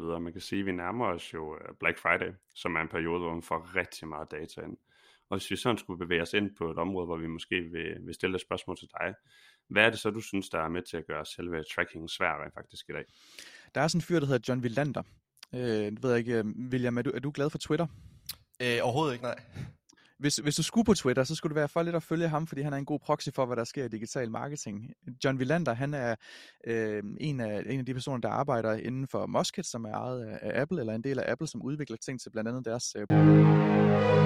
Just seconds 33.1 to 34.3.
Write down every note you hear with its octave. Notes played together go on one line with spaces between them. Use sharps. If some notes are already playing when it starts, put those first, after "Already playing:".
Already playing: G#2 D#3
B4